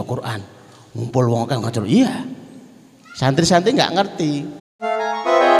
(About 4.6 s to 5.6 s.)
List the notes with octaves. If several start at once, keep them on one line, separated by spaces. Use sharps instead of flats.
A3 F5
G#5 A#5
C#6
C4 F4 B4 E5 C#6 D#6
F4 G#4 C#5 D#5 E5 G5